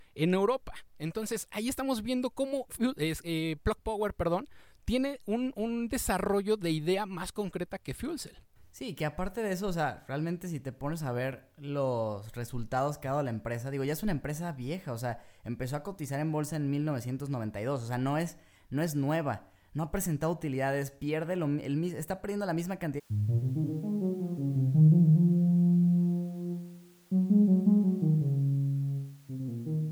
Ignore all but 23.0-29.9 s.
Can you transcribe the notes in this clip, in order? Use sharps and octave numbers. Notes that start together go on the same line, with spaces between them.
G#2
A#2
C3
D#3
C#3
D#3
G#3
F#3
F3
C#3
C3
D#3
F3
D#3
F3
F#3
G#3
F#3
G#3
F#3
D#3
C#3
C3
C3
A#2
D#3